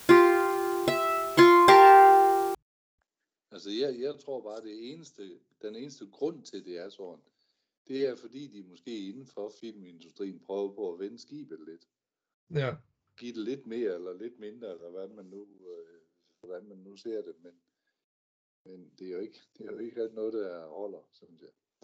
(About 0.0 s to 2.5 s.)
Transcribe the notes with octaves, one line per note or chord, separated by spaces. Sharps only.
F4 G4
E5
F4 C6 C#6
G4 A#4 F5 A5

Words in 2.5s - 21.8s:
Altså, jeg, jeg tror bare, det eneste, den eneste grund til, det er sådan, det er, fordi de måske inden for filmindustrien prøver på at vende skibet lidt. Ja, Give det lidt mere eller lidt mindre, eller hvad man nu, øh, hvordan man nu ser det, men, men det er jo ikke, det er jo ikke noget, der holder, synes jeg.